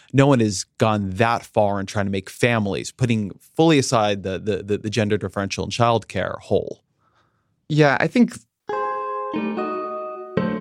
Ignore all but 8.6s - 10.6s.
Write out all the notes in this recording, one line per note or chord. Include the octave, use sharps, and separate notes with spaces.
G#4 C5
G3 A3 D#4
F#4 D#5
D3 F#3 A3 A4 C5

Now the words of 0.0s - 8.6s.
no one has gone that far in trying to make families putting fully aside the the, the, the gender differential in childcare whole. Yeah i think